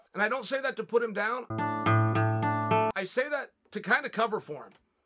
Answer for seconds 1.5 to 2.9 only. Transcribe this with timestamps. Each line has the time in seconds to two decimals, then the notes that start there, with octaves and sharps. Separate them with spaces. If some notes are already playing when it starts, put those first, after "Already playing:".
Already playing: A2
1.58 D4
1.86 A2
2.15 A2
2.42 D4
2.71 A3